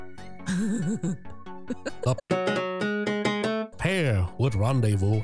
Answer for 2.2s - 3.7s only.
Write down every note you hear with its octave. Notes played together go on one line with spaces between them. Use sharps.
F#3
G#3
F#3
G#3
G#3
G#3
A3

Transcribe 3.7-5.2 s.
pair would rendezvous